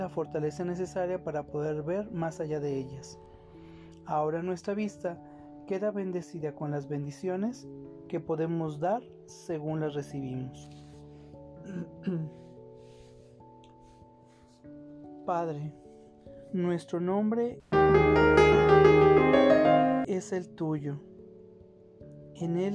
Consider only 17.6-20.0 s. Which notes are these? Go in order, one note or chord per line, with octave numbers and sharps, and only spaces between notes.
D#2 G4
D#2
G#4
D#3
A#4
D#2
D#2 G#4
D#2 G#4
D#2 G4
D#3 G#4
D#3 G4
C4 G#4
D#3 C#5
D#3 D#5
C4 F5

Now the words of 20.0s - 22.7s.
es el tuyo. En Él